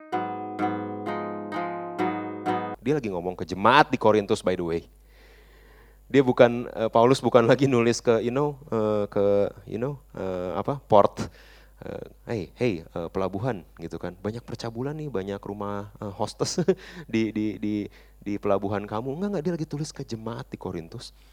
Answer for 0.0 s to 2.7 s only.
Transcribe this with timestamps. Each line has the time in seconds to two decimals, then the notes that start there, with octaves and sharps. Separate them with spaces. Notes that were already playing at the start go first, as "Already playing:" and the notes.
Already playing: D#4
0.12 G#2 F#3 B3
0.59 G#2 F#3 B3
1.06 F3 G#3 D#4
1.52 F3 G#3 D#4
1.99 G#2 F#3 B3 D#4
2.46 G#2 F#3 B3 D#4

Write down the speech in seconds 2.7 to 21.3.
Dia lagi ngomong ke jemaat di Korintus by the way. Dia bukan uh, Paulus bukan lagi nulis ke you know uh, ke you know uh, apa port uh, hey hey uh, pelabuhan gitu kan. Banyak percabulan nih, banyak rumah uh, hostess di di di di pelabuhan kamu. Enggak enggak dia lagi tulis ke jemaat di Korintus